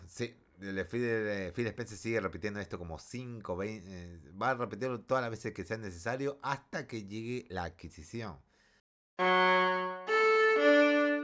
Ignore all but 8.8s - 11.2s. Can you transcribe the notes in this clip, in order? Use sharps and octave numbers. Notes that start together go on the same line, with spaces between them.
F#3
A4
D4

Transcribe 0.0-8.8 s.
Sí, el Phil Spencer sigue repitiendo esto como 5, 20, eh, va a repetirlo todas las veces que sea necesario hasta que llegue la adquisición.